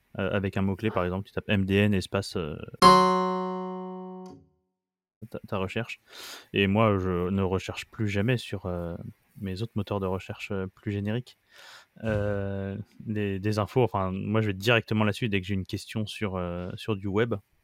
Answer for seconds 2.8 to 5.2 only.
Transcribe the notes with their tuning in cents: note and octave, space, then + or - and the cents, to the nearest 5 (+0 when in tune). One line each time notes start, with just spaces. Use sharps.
F#3 +0 C6 +0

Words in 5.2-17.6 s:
ta, recherche. Et moi, je ne recherche plus jamais sur mes autres moteurs de recherche plus génériques. des, infos, enfin, moi je vais directement là-dessus dès que j'ai une question sur, sur du web,